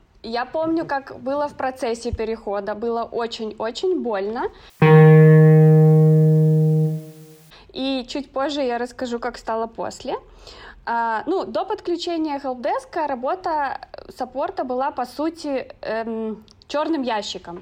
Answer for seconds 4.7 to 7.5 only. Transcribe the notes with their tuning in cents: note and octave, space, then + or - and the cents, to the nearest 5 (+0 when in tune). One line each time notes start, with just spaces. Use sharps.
D#3 +5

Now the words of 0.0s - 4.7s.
я помню, как было в процессе перехода. Было очень-очень больно.